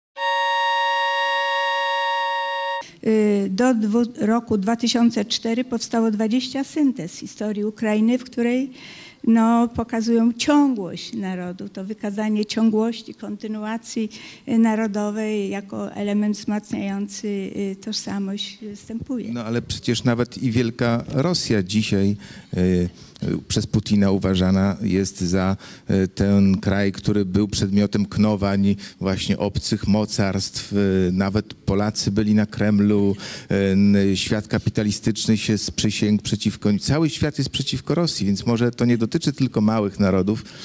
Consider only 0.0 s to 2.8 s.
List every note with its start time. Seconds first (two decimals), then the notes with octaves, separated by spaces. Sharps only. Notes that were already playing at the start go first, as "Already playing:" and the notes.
0.18 C#5 A#5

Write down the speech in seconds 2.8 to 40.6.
y, do roku 2004 powstało 20 syntez historii Ukrainy, w której no, pokazują ciągłość narodu, to wykazanie ciągłości, kontynuacji y, narodowej jako element wzmacniający y, tożsamość występuje. No ale przecież nawet i Wielka Rosja dzisiaj y, przez Putina uważana jest za ten kraj, który był przedmiotem knowań właśnie obcych mocarstw. Nawet Polacy byli na Kremlu, świat kapitalistyczny się sprzysięgł przeciwko, cały świat jest przeciwko Rosji, więc może to nie dotyczy tylko małych narodów